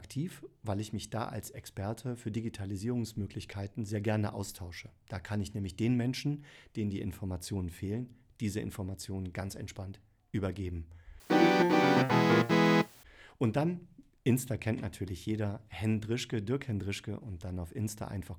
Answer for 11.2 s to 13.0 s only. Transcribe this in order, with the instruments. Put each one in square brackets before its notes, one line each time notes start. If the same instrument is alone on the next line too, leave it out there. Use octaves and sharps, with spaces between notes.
[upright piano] D#3 [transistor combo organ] F#3 B3 D4 G4
[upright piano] E3
F3
[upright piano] D#3 [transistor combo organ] F#3 B3 D4 G4
[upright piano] C#3
C3
[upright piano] B2 [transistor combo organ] E3 G#3 B3
[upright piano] A#2
[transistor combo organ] E3 G#3 B3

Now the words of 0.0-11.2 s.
aktiv, weil ich mich da als Experte für Digitalisierungsmöglichkeiten sehr gerne austausche. Da kann ich nämlich den Menschen, denen die Informationen fehlen, diese Informationen ganz entspannt übergeben.